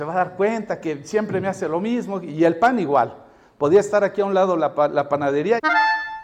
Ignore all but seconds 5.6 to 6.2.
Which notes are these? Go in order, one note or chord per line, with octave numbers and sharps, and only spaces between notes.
D#4
F5
A5